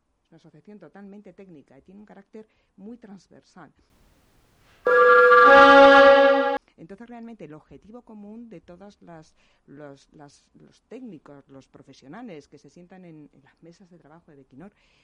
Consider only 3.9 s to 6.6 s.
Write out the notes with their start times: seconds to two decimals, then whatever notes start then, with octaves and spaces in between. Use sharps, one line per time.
4.87 B4 D6 F6 G#6
5.47 C#4 C#5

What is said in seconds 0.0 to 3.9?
Es una asociación totalmente técnica y tiene un carácter muy transversal.